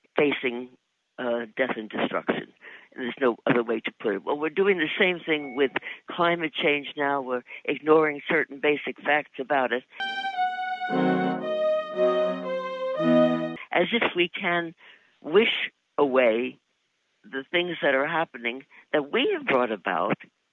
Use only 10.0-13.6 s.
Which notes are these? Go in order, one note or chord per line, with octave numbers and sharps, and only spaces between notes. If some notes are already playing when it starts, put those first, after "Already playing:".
Already playing: G5
F#5
D#3 F#3 A3 C4
D#5
F#3 C4 D#5
C5
E3 B3 D#5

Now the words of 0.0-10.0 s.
facing uh, death and destruction. And there's no other way to put it. Well, we're doing the same thing with climate change now. We're ignoring certain basic facts about it